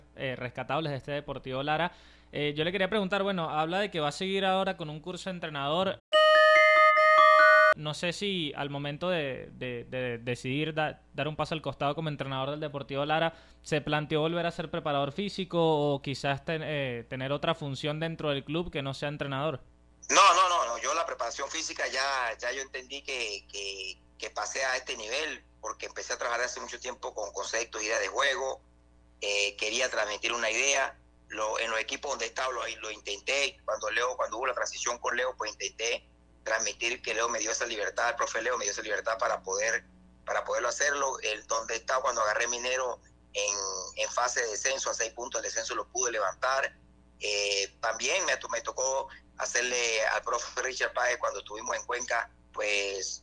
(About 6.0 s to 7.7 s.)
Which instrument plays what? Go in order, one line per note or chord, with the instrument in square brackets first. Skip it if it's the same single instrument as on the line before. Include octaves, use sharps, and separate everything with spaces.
[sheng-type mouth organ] D#5 [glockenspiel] F#7
[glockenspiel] A6
C7
D#6
[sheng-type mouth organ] D#5 [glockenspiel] A#6
[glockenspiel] D6
F#6